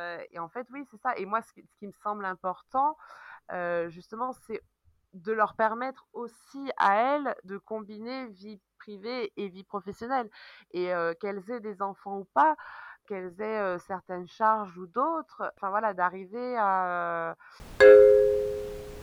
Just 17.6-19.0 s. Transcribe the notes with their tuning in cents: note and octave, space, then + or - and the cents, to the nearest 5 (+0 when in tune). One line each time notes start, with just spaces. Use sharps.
G#4 +0 C5 +0